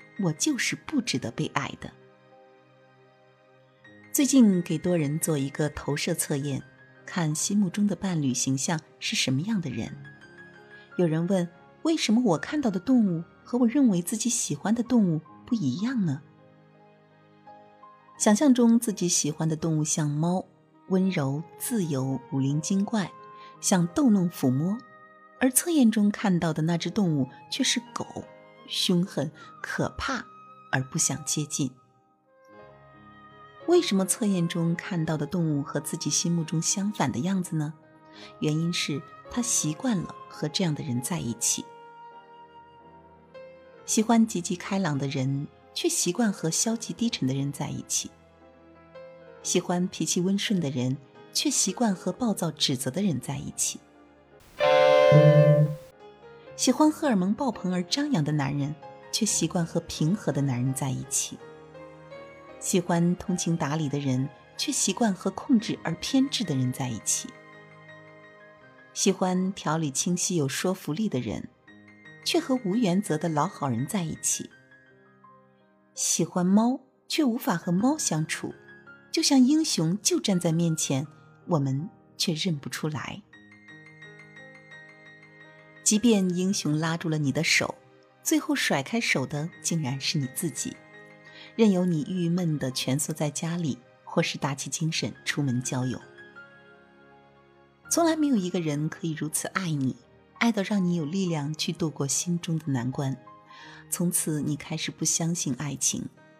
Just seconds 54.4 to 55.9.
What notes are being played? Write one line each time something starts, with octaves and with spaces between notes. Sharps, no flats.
C5 D5 F#5
D3 D#3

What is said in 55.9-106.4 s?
喜欢荷尔蒙爆棚而张扬的男人，却习惯和平和的男人在一起；喜欢通情达理的人，却习惯和控制而偏执的人在一起；喜欢条理清晰有说服力的人，却和无原则的老好人在一起；喜欢猫。却无法和猫相处，就像英雄就站在面前，我们却认不出来。即便英雄拉住了你的手，最后甩开手的竟然是你自己，任由你郁闷的蜷缩在家里，或是打起精神出门交友。从来没有一个人可以如此爱你，爱到让你有力量去度过心中的难关。从此，你开始不相信爱情。